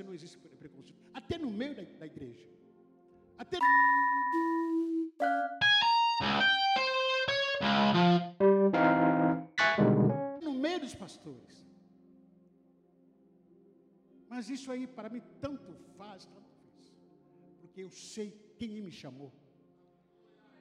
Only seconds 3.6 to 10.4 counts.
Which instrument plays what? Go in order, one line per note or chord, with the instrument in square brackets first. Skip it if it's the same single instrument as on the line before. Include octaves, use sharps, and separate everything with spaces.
[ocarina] C#4 [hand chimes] B5 A6 A#6
[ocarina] E4
[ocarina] C#4 [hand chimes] D5 F5 F#6
[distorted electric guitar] G#5
A#5
C#2
G5
C5
C#5
C#2
F3
[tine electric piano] G3
E3 C4 D#4 F5
E5 G#5 C#6 F#6 A6 B6
B2 D3 D#3 G3 G#3
C#4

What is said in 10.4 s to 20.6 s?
no meio dos pastores. Mas isso aí para mim tanto faz, tanto porque eu sei quem me chamou,